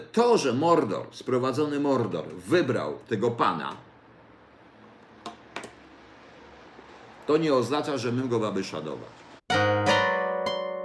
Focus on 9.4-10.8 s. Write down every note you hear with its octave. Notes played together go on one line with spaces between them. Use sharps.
G#2 A#4 F#5
F#3 B4 D5 A#5 C6
C6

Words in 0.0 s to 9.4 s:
To, że Mordor, sprowadzony Mordor, wybrał tego pana, to nie oznacza, że my go mamy szanować.